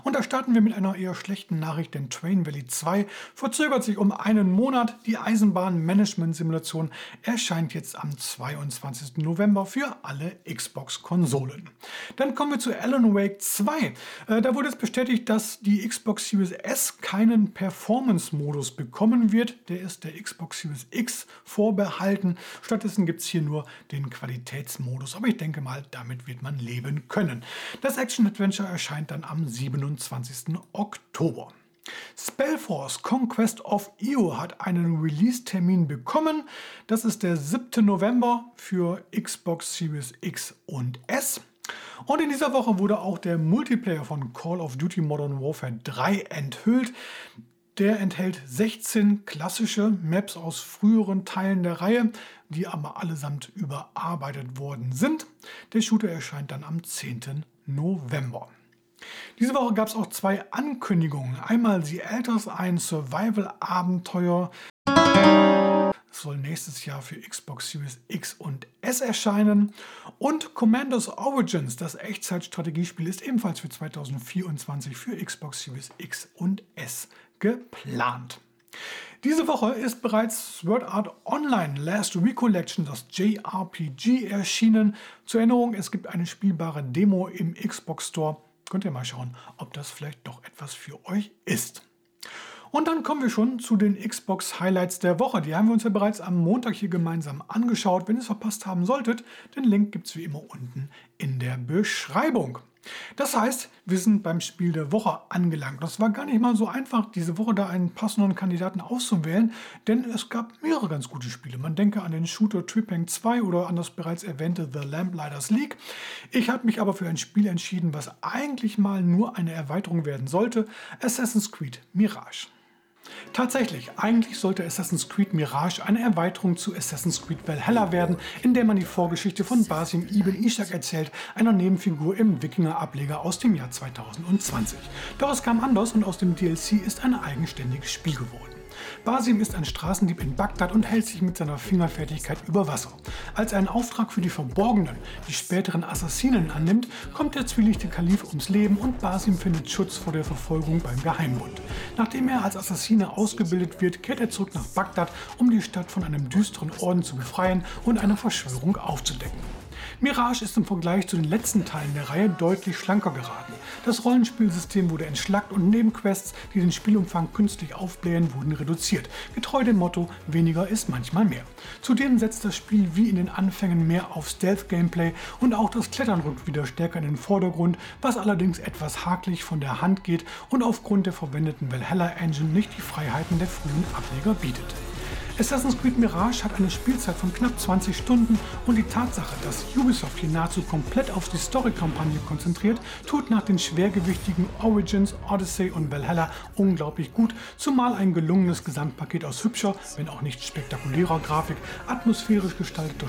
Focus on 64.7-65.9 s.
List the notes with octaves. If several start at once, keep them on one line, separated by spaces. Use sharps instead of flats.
C#4
E4
C#4
G3
D#4